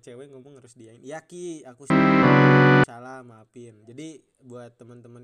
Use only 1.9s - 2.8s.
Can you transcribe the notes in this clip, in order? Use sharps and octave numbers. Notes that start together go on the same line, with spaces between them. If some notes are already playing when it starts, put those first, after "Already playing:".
Already playing: D#3 G3 C4 E4
C#3 F#3 B3 D4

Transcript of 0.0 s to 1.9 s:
cewek ngomong harus diain. Ya Ki, aku